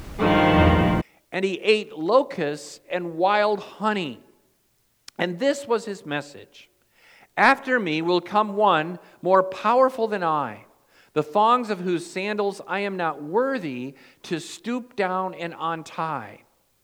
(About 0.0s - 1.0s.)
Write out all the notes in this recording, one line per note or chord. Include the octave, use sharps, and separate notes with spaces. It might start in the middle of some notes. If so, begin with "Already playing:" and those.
G2 D#3 F3
A#1 E2 A2